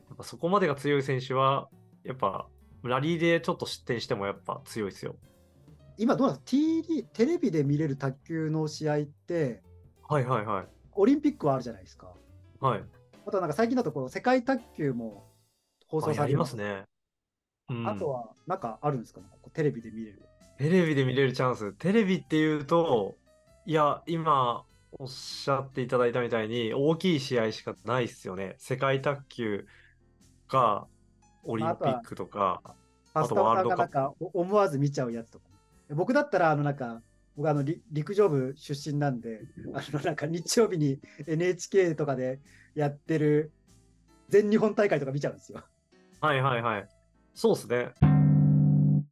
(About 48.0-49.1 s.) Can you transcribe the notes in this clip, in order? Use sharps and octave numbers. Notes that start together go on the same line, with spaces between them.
D3 G3 B3 C4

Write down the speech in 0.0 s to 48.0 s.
やっぱそこまでが強い選手は、やっぱラリーでちょっと失点してもやっぱ強いですよ。今どうなんですか ?TD、テレビで見れる卓球の試合って、はいはいはい。オリンピックはあるじゃないですか。はい。あとはなんか最近だとこの世界卓球も放送されますね。うん、あとは、なんかあるんですか、テレビで見れる。テレビで見れるチャンス。テレビっていうと、いや、今おっしゃっていただいたみたいに大きい試合しかないっすよね。世界卓球か、オリンピックとか。パスタさんがなんかお思わず見ちゃうやつとか、ね。僕だったら、あのなんか、僕あのり陸上部出身なんで、あのなんか日曜日に NHK とかで やってる全日本大会とか見ちゃうんですよ。はいはいはい。そうですね。